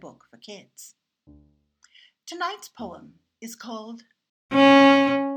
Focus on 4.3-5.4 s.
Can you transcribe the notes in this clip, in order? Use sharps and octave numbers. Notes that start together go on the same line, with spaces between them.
C#4